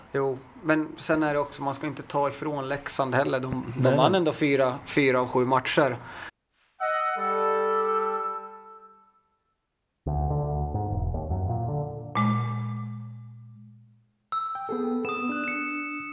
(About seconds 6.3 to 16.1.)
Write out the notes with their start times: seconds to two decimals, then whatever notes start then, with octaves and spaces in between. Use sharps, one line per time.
6.81 D#5 F#5 E6
7.18 G3 A4 E6
10.06 D2
10.30 D3
10.43 D2
10.74 G#2
10.90 E1
11.14 D#2
11.30 F#2
11.49 A#2
11.68 D3
12.15 A#2 G#3 D6
14.32 E6
14.55 G5
14.69 B3 G#4 A4
15.05 B3 D#6 E7
15.29 D4 F#6
15.44 C#7 E7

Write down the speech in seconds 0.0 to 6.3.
Jo, men sen är det också, man ska inte ta ifrån Leksand heller. De, de Nej, vann nej. ändå fyra, fyra av sju matcher.